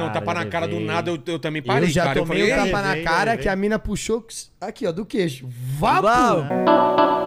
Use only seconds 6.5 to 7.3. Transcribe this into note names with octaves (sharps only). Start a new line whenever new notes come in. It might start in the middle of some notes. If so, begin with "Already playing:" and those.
Already playing: B2 F#3
D4 E4
D4 E4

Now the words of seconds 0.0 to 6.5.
Não, tapa na cara do nada, eu, eu também parei, eu já cara. tomei eu um falei, tapa na cara que a mina puxou aqui, ó, do queixo. Vapo!